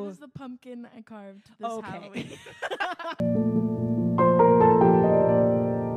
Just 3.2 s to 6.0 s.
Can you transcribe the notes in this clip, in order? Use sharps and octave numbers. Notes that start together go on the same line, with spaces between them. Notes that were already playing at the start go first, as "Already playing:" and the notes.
Already playing: A#2 F3 D5
A3
A3
A#2
F3
F3 C5 C6
A#2 A#4 A#5
A#2 A4 A5
F3 G4 G5
F3 D#5
D5
A#2
D5